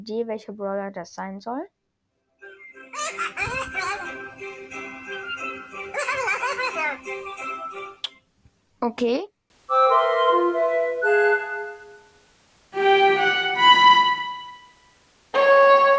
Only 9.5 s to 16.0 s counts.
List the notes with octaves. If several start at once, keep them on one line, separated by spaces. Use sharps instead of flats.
C5 G5 D6 E6
A#4 B4 E5 C6
F4
B4 E5
G#4 F5 A5 F#6
G4 G5
F#5
B5
C#5